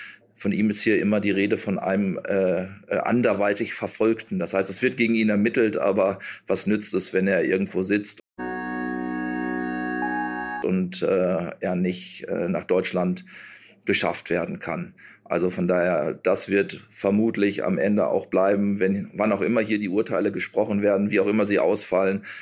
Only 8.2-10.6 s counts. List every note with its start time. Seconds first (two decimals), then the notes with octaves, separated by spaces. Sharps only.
8.39 B1 D#4 F#4 C#5
10.02 G#5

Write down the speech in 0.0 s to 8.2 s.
Von ihm ist hier immer die Rede von einem äh, äh anderweitig Verfolgten. Das heißt, es wird gegen ihn ermittelt, aber was nützt es, wenn er irgendwo sitzt